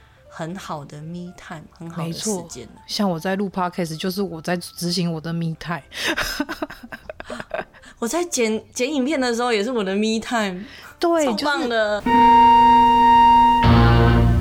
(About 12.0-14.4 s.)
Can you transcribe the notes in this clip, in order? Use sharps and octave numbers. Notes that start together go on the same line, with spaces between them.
B3 A#4 A#5
A#1 E2 A#2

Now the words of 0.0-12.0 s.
很好的 me time，很好的时间。像我在录 podcast，就是我在执行我的 me time。我在剪剪影片的时候，也是我的 me time。对，超棒的。